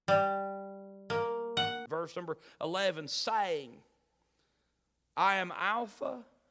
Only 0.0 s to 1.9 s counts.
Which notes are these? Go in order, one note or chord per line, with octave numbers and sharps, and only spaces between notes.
G3
A#3
F#5